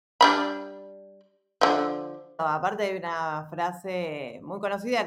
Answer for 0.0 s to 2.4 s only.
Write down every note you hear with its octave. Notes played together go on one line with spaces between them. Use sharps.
G3 D4 B5
D3 F3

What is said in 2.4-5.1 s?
aparte hay una frase muy conocida